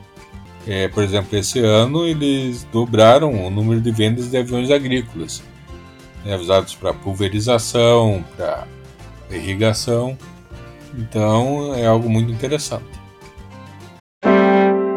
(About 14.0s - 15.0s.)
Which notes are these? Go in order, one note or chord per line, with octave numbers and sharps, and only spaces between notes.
G3 A3 C4 G4 C5 E5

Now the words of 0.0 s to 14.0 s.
É, por exemplo, esse ano eles dobraram o número de vendas de aviões agrícolas, né, usados para pulverização, para irrigação. Então é algo muito interessante.